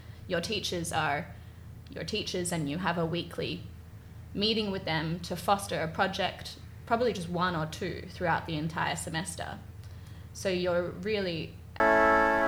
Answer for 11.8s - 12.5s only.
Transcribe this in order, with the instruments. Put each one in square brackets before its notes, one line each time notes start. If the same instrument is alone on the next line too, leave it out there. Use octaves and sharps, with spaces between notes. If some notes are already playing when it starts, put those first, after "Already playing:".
Already playing: [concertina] A3 C#4 E4 A4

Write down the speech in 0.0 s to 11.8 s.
Your teachers are your teachers, and you have a weekly meeting with them to foster a project, probably just one or two throughout the entire semester. So you're really,